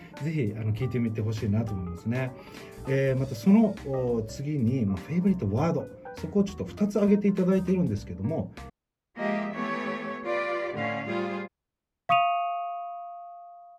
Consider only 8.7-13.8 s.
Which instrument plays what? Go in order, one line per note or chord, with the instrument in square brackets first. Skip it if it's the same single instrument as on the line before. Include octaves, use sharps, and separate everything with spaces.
[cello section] F3 G#3 A#3 G4 D#5 E5
E3 A3 B3 G4 C#5
F4 G4 B4 D5
A2 D3 C#4 F5
G3 F4 G#4 C5
[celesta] F5 C#6 D#6 C#7 D#7 F7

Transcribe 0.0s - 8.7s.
ぜひあの聞いてみてほしいなと思いますね、えーまたそのお次に、まあ、フェイブリットワード そこをちょっと2つ挙げていただいているんですけども、